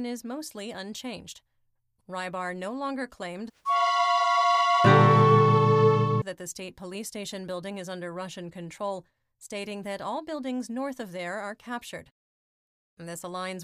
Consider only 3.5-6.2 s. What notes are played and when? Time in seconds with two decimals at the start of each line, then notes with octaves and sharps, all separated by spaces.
3.66 F5 B5 C#6
4.84 A#2 D3 G3 G4 A4 A#5